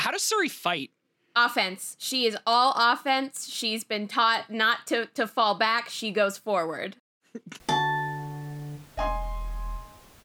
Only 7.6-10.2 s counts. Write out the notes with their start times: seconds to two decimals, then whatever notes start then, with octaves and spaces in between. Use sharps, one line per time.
7.69 D3 F#4 A5
8.97 E1 D#5 G#5 C6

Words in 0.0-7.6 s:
How does Suri fight? offense. She is all offense. She's been taught not to, to fall back. She goes forward.